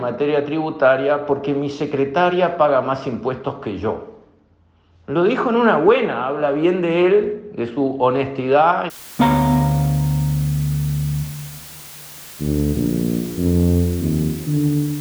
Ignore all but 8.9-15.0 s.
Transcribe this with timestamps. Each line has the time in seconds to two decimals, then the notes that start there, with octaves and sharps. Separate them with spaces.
9.19 D2 B3 C#5 F5 A#5
12.40 D2
12.75 A#1
13.38 F2
14.00 D#2
14.47 D3